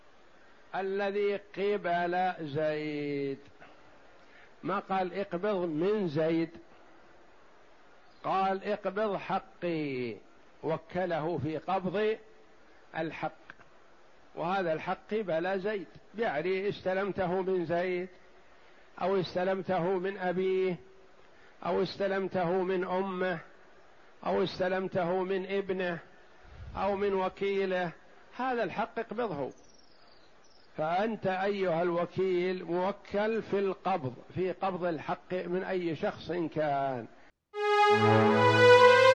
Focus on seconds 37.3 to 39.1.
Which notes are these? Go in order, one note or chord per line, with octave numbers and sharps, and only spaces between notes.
G#4
A2
B4
C5